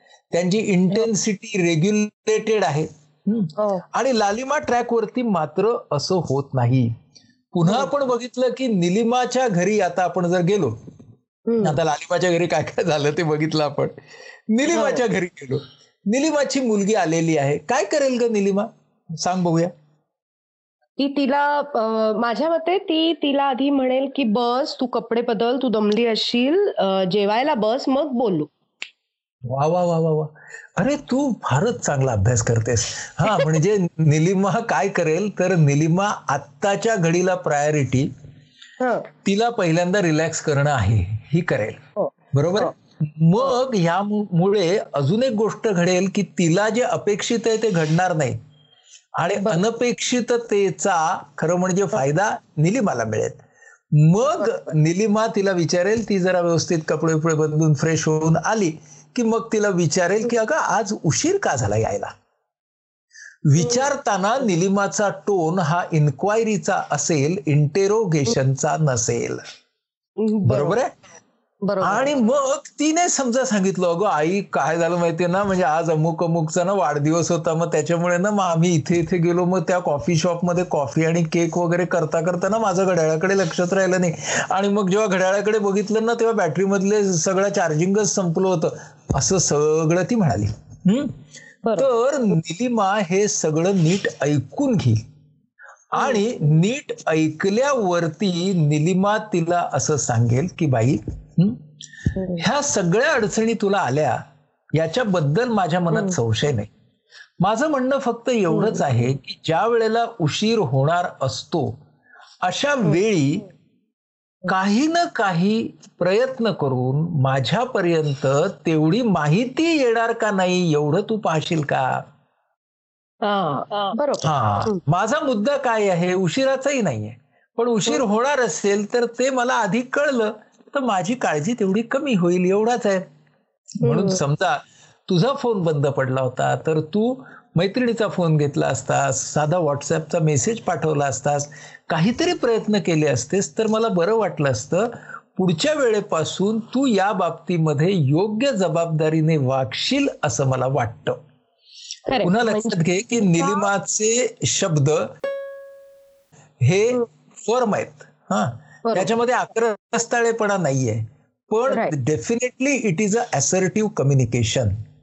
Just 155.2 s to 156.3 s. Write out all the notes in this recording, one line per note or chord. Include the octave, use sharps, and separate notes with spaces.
C#5